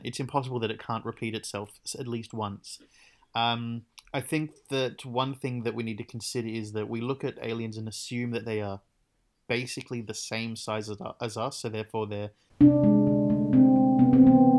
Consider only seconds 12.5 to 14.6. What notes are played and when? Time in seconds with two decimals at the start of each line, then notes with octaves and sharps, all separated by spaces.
12.61 C3 D4
12.83 G#3
13.07 D3
13.30 A3
13.53 C3 C4
13.76 G#3
13.99 C3 B3
14.13 C4
14.22 E3 B3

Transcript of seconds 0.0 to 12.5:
It's impossible that it can't repeat itself at least once. Um, I think that one thing that we need to consider is that we look at aliens and assume that they are basically the same size as, as us, so therefore their